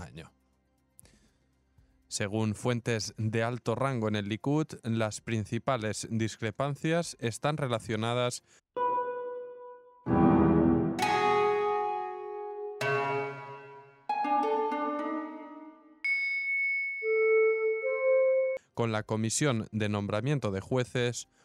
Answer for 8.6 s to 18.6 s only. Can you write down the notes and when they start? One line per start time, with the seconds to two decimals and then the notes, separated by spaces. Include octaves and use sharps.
8.77 B4
10.06 G#1 E2 B2 E3 G3
10.99 F#4 G#4
12.81 C#3
14.09 G#5
14.24 D4
14.43 A4
14.72 D4
14.99 D#4
16.04 C#7
17.03 A4
17.83 C5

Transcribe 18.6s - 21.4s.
con la comisión de nombramiento de jueces,